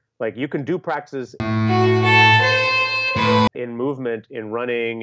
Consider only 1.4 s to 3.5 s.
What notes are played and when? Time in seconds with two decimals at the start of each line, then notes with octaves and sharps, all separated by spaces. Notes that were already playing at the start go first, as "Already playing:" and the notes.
Already playing: A2
1.68 F#4
2.04 A4
2.41 C5
3.16 A2 B4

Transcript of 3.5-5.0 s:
in movement, in running,